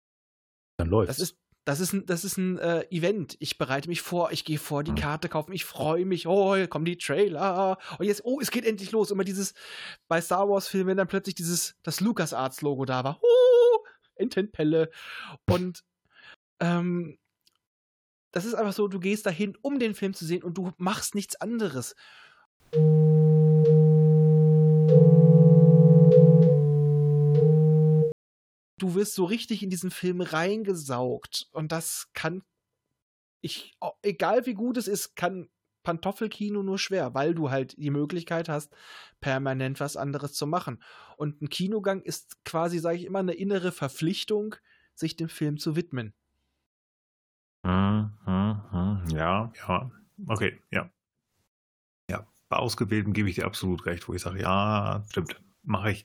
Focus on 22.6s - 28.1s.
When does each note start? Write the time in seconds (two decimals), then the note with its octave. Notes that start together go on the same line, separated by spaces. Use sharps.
22.75 D#3
23.67 D#3
24.90 D3 E3
26.13 D3 E3
26.44 D3
27.37 D#3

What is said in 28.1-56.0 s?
Du wirst so richtig in diesen Film reingesaugt. Und das kann ich, oh, egal wie gut es ist, kann Pantoffelkino nur schwer, weil du halt die Möglichkeit hast, permanent was anderes zu machen. Und ein Kinogang ist quasi, sage ich immer, eine innere Verpflichtung, sich dem Film zu widmen. Hm, hm, hm. Ja, ja. Okay, ja. Ja, bei Ausgewählten gebe ich dir absolut recht, wo ich sage, ja, stimmt, mache ich